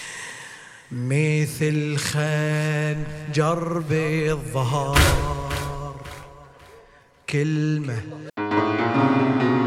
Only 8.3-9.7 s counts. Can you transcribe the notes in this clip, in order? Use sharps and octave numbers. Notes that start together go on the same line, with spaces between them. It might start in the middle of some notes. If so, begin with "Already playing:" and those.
G#2
G#2
A2
A#2
C#3
C3
C3
B2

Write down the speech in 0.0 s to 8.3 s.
مثل خنجر بالظهار كلمة